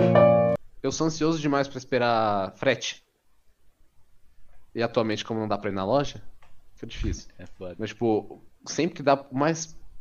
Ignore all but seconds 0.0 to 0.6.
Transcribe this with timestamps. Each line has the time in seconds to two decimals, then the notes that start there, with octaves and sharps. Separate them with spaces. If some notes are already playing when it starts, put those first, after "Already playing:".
Already playing: A#2 F3 C#5
0.15 D5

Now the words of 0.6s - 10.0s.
Eu sou ansioso demais pra esperar frete. E atualmente, como não dá pra ir na loja, fica difícil. É foda. Mas, tipo, sempre que dá o mais